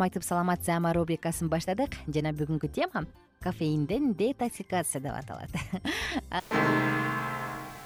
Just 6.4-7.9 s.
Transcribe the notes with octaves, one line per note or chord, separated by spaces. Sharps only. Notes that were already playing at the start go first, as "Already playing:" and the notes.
C2 C3 D#3 G#3 A3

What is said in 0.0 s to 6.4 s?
айтып саламат саама рубрикасын баштадык. Жана бүгүнкү тема кофеинден детоксикация деп аталат